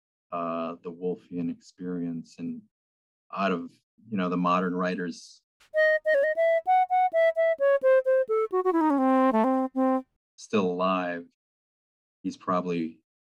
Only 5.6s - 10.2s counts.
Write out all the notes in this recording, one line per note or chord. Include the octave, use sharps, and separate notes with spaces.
D#5
D#5
C#5
D#5
E5
F#5
F#5
E5
E5
C#5
C5
C5
A4
F#4
F#4
E4
D#4
C#4
C4
A3
C4
C4